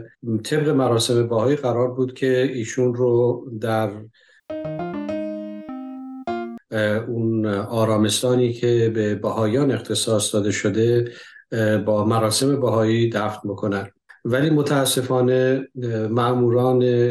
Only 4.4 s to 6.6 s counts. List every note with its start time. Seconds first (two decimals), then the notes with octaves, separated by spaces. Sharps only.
4.50 D#4
4.65 D#3 D#4
4.79 F3 F4
4.93 G#3 D4
5.09 D#4
5.69 C4
6.27 A#3 F4